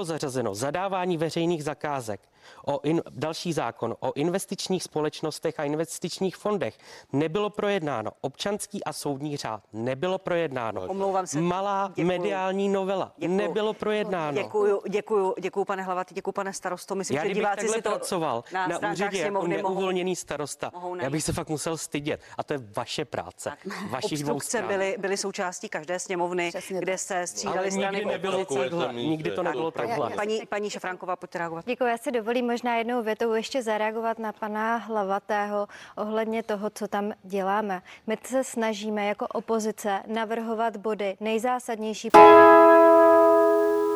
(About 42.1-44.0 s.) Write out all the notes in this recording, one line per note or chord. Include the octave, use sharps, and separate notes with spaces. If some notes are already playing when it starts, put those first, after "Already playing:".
E4 G#4 G#5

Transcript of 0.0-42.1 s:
zařazeno zadávání veřejných zakázek, o in, další zákon o investičních společnostech a investičních fondech. Nebylo projednáno. Občanský a soudní řád nebylo projednáno. Omlouvám se. Malá Děkuju. mediální novela Děkuju. nebylo projednáno. Děkuju, děkuju, děkuju, pane Hlavatý, děkuju, pane starosto. Myslím, Já že kdybych diváci takhle si to pracoval na, na úřadě jako sněmovny mohou- neuvolněný starosta, mohou já bych se fakt musel stydět. A to je vaše práce, vašich dvou Obstrukce stran. byly, byly součástí každé sněmovny, Přesně kde se střídaly Ale strany nikdy nebylo opozice. Nikdy to nebylo takhle. Paní, paní Šafránková, pojďte reagovat. Děkuji, já si dovolím možná jednou větou ještě zareagovat na pana Hlavatého ohledně toho, co tam děláme. My se snažíme jako opozice navrhovat body, nejzásadnější